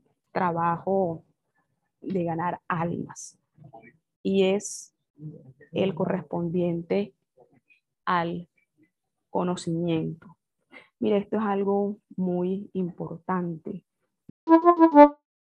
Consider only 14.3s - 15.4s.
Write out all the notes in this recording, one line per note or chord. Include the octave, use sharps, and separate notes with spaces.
E4
F4
E4
D4